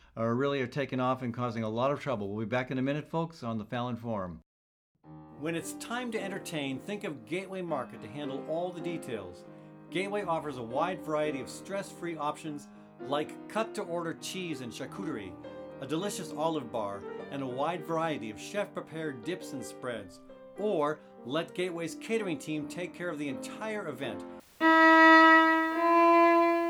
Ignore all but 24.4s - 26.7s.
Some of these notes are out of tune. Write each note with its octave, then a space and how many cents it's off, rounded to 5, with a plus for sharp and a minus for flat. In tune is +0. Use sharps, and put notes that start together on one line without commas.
E4 -35
E4 +45